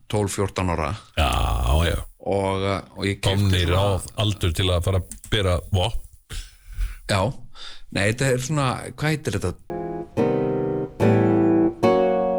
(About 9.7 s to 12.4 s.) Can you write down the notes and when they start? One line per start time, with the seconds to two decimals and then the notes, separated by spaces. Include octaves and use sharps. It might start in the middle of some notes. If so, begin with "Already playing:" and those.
Already playing: E3 G#3 C4 F4 G#4
10.17 C3 D#3 G3 B3
11.00 A2 E3 G3 B3
11.83 F#3 A#3 C#4 F#4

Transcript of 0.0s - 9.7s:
12-14 ára. Já, já. Og, uh, og ég kefti Komnir á aldur til að fara að byrja vopn. Já, nei þetta er svona hvað heitir þetta,